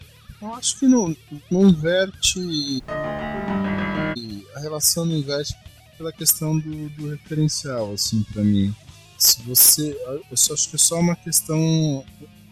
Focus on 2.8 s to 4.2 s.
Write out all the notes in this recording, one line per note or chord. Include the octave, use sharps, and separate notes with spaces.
D3 D#5
D2
D2
G3
G2
G#1
G#1
D#3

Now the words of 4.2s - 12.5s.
A relação não inverte pela questão do, do referencial, assim, para mim. Se você. Eu só acho que é só uma questão